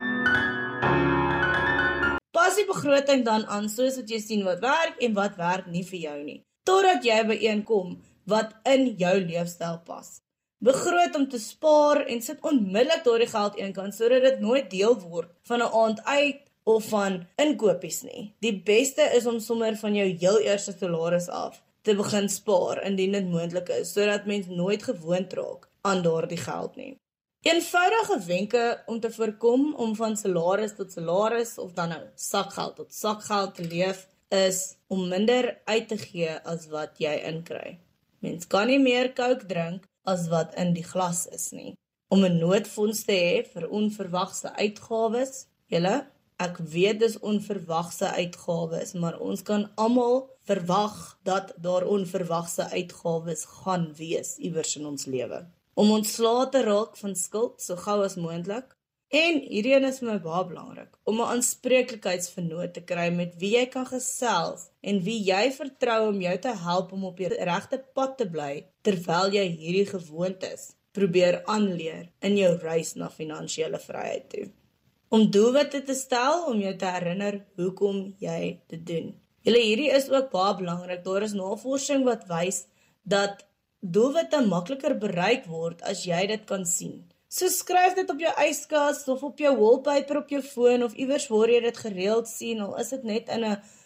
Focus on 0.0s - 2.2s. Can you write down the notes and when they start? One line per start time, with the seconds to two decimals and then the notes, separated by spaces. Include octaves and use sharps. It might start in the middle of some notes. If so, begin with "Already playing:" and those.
Already playing: C#2 B2 A6
0.26 F#6
0.35 G#6
0.82 D2 C#3 F3 G#6
1.31 G#6
1.43 F#6
1.54 G#6
1.66 A6
1.79 F#6
2.03 F6